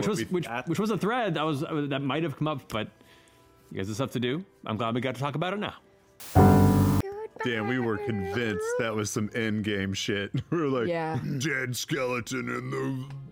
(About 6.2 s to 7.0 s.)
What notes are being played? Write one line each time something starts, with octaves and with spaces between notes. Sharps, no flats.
G1 F#2 C#3 G3 D4 F#5